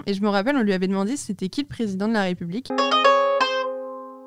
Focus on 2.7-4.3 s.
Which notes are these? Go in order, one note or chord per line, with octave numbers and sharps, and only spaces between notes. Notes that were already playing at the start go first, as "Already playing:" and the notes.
Already playing: C4 G#4
C#5
D#5
C#5
C5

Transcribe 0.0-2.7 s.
Et je me rappelle, on lui avait demandé c'était qui le président de la République,